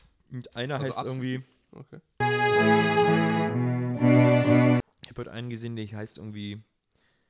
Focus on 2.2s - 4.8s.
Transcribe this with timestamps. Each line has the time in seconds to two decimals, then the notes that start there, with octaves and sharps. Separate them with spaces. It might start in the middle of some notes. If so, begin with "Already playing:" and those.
Already playing: B2 G#4
2.54 A2 E3
3.02 A2 E3
3.50 B2
3.98 B2 D4
4.46 B2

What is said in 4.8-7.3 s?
ich habe heute einen gesehen, der heißt irgendwie